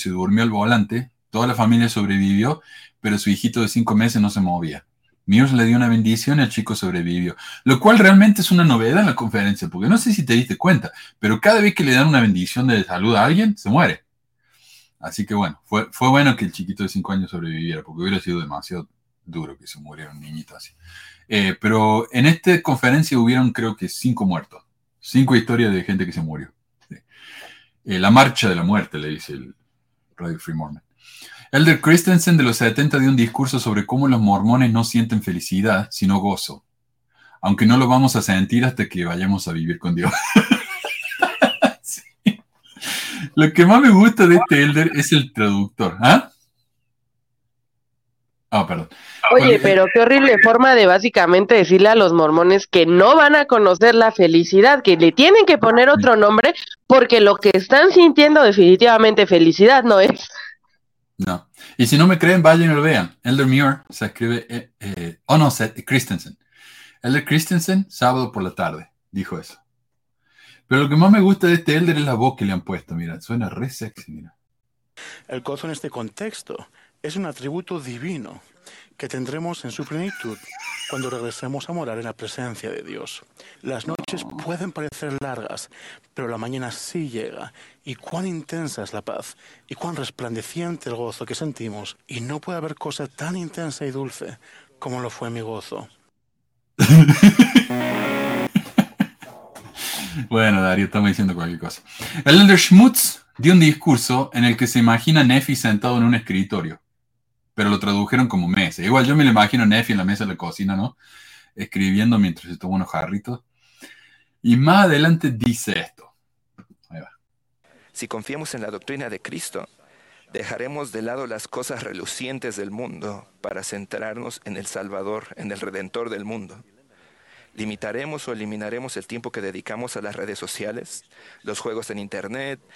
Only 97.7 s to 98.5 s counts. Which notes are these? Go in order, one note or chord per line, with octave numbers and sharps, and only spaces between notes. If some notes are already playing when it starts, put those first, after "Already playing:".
Already playing: B2
D#4
G#3 D#4
C#4
B2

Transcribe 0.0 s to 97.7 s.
se durmió al volante, toda la familia sobrevivió, pero su hijito de cinco meses no se movía. Muirs le dio una bendición y el chico sobrevivió, lo cual realmente es una novedad en la conferencia, porque no sé si te diste cuenta, pero cada vez que le dan una bendición de salud a alguien, se muere. Así que bueno, fue, fue bueno que el chiquito de cinco años sobreviviera, porque hubiera sido demasiado duro que se muriera un niñito así. Eh, pero en esta conferencia hubieron creo que cinco muertos, cinco historias de gente que se murió. Eh, la marcha de la muerte, le dice el Radio Free Mormon. Elder Christensen de los 70 dio un discurso sobre cómo los mormones no sienten felicidad, sino gozo. Aunque no lo vamos a sentir hasta que vayamos a vivir con Dios. Sí. Lo que más me gusta de este Elder es el traductor. ¿Ah? Ah, perdón. Oye, pero qué horrible forma de básicamente decirle a los mormones que no van a conocer la felicidad, que le tienen que poner otro nombre porque lo que están sintiendo definitivamente felicidad no es. No. Y si no me creen, vayan y lo vean. Elder Muir se escribe, eh, eh, oh no, se- Christensen. Elder Christensen, sábado por la tarde, dijo eso. Pero lo que más me gusta de este Elder es la voz que le han puesto, mira, suena re sexy, mira. El gozo en este contexto es un atributo divino que tendremos en su plenitud cuando regresemos a morar en la presencia de Dios. Las noches pueden parecer largas, pero la mañana sí llega. Y cuán intensa es la paz, y cuán resplandeciente el gozo que sentimos. Y no puede haber cosa tan intensa y dulce como lo fue mi gozo.